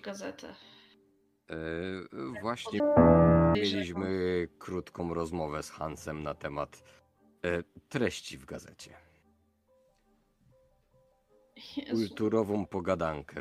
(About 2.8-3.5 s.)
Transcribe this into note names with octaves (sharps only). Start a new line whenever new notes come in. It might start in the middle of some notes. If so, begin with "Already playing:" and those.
Already playing: D4
E2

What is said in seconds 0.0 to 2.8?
gazetę. E, właśnie